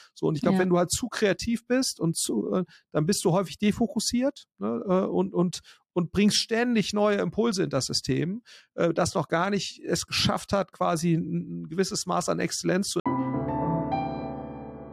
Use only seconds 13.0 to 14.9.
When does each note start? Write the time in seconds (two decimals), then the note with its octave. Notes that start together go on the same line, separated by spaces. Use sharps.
13.06 C3 B5
13.34 D2
13.48 A5
13.62 E3
13.92 G5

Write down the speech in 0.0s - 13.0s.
So und ich glaube, ja. wenn du halt zu kreativ bist und zu, äh, dann bist du häufig defokussiert ne? Äh, und und und bringst ständig neue Impulse in das System, äh, das noch gar nicht es geschafft hat, quasi ein gewisses Maß an Exzellenz zu